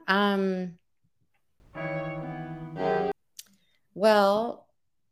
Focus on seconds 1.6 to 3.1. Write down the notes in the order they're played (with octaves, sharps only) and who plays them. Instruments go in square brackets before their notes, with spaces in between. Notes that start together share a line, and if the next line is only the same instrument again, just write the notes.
[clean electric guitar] D#3 E3 E4 [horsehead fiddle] C#5
[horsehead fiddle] B3
[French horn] F#2 [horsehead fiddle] G4 G#4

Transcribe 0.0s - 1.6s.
Um,